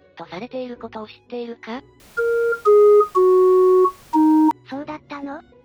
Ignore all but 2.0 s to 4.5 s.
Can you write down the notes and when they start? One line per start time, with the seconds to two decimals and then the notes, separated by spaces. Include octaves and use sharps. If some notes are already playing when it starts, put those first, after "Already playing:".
2.18 A#4
2.66 G#4
3.16 F#4
4.14 D#4